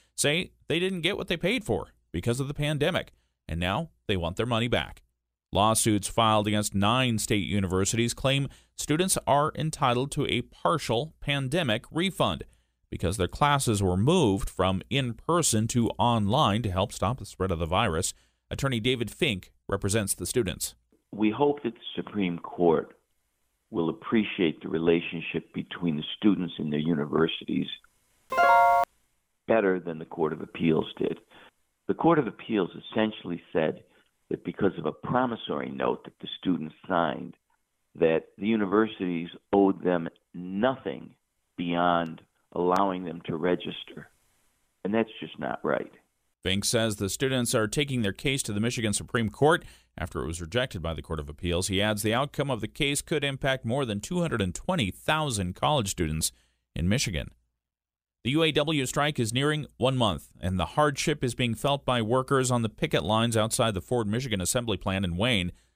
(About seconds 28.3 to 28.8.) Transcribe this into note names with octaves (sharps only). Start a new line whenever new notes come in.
C5
F5
C#5
A#5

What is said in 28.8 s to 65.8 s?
better than the Court of Appeals did. The Court of Appeals essentially said that because of a promissory note that the students signed, that the universities owed them nothing beyond allowing them to register. And that's just not right. Fink says the students are taking their case to the Michigan Supreme Court after it was rejected by the Court of Appeals. He adds the outcome of the case could impact more than 220,000 college students in Michigan. The UAW strike is nearing one month, and the hardship is being felt by workers on the picket lines outside the Ford Michigan assembly plant in Wayne.